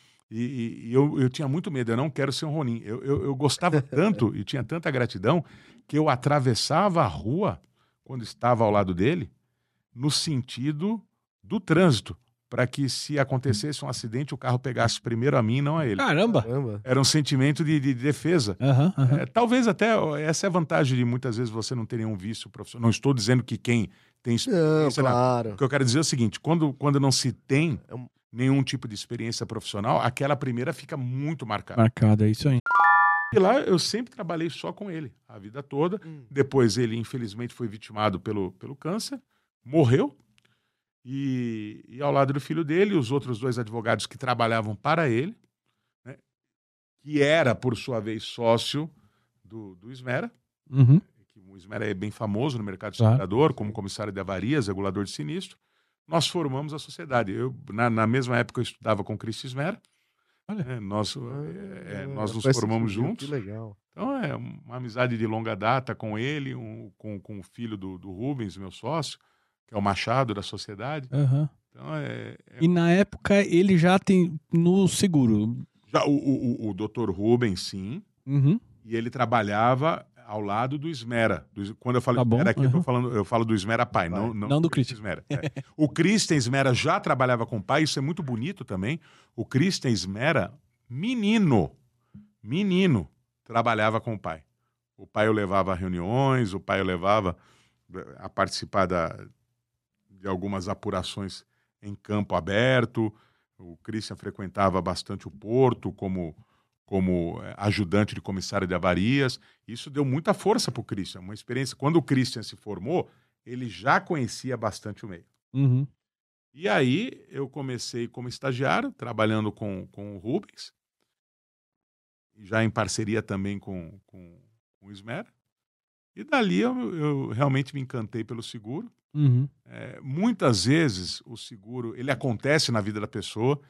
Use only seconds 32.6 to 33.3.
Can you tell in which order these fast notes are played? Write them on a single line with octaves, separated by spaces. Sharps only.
F6 B5 D6 G#5 A6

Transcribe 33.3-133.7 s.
E lá eu sempre trabalhei só com ele, a vida toda. Hum. Depois ele, infelizmente, foi vitimado pelo, pelo câncer, morreu. E, e ao lado do filho dele, os outros dois advogados que trabalhavam para ele, né, que era, por sua vez, sócio do, do Esmera, Uhum. que o Esmera é bem famoso no mercado Claro. segurador, como comissário de avarias, regulador de sinistro, nós formamos a sociedade. Eu, na, na mesma época, eu estudava com o Cristo Esmera. Olha. né, nós, é, nós nos formamos juntos. Que legal. Então, é uma amizade de longa data com ele, um- com, com o filho do, do Rubens, meu sócio, que é o Machado da sociedade. Aham. Então, é, é- E na época ele já tem no seguro. já, o, o, o, o doutor Rubens, sim, Uhum. e ele trabalhava ao lado do Esmera. Do- quando eu falo Tá bom, Esmera aqui, eu, tô uhum. falando, eu falo do Esmera pai, Pai. não, não, Não do Christian Esmera. É. o Christian Esmera já trabalhava com o pai, isso é muito bonito também. O Christian Esmera, menino, menino, trabalhava com o pai. O pai o levava a reuniões, o pai o levava eh, a participar da, de algumas apurações em campo aberto. O Christian frequentava bastante o porto como, como eh, ajudante de comissário de avarias. Isso deu muita força para o Christian, uma experiência. Quando o Christian se formou, ele já conhecia bastante o meio. Uhum. E aí eu comecei como estagiário, trabalhando com, com o Rubens, já em parceria também com, com, com o Esmera. E dali eu, eu realmente me encantei pelo seguro. Uhum. É, muitas vezes o seguro ele acontece na vida da pessoa.